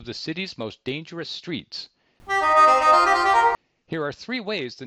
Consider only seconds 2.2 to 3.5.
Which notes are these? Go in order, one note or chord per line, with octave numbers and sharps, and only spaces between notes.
G4
D#4
D#4
C4
D#4
F4
G4
F4
G4
A#4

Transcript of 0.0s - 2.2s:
the city's most dangerous streets.